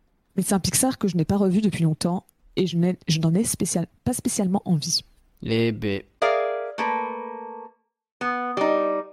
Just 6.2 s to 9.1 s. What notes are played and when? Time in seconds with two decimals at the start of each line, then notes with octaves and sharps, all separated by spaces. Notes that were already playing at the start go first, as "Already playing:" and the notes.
6.22 G#4 A#4 D5 E5 F5
6.78 A3 A#3 B4
8.21 B3
8.57 G3 D#4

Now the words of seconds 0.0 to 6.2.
Mais c'est un Pixar que je n'ai pas revu depuis longtemps et je n'en ai spécial, pas spécialement envie. Les B.